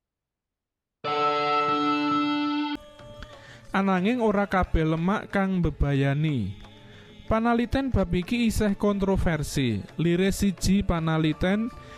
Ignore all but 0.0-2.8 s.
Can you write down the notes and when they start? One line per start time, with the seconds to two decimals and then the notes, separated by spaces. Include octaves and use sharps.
1.05 D3 D5 F#5 E6
1.69 D4
2.12 D4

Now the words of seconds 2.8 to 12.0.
Ananging ora kabeh lemak kang bebayani. Panaliten bab iki isih kontroversi. Lire siji panaliten